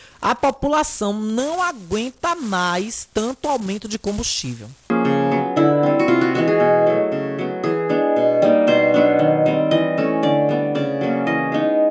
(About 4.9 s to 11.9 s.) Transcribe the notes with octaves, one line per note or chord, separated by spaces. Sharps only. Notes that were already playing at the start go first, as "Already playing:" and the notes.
Already playing: F3 A#3 C#4 G#4
C#3
F#3 B3
D3 E4
G3 C4
F#4
C3 F4
F#4
E3 G#3 B3 F#4
G#4
B2
F#3 A3
C#3
F#3 B3
E3 G#4
G#3 B3 D4
B2
G3 A#3 D#4
B2 C5
F#3 B3 D4
D#3
G3 C4
E3 D#5
A3 C#4
D3 D5
G3 B3
C#3 D5
F#3 A#3 C#4
E3 D#5
G#3 B3 D#4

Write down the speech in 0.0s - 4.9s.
a população não aguenta mais tanto aumento de combustível.